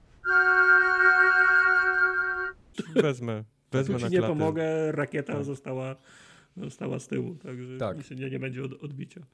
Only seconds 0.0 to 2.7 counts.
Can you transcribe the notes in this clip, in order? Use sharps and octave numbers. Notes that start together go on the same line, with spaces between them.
F#4 F6 G6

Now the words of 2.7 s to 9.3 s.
to, wezmę, wezmę na ci nie klatę. pomogę, rakieta Tak. została, została z tyłu, także Tak. nie, nie będzie od, odbicia.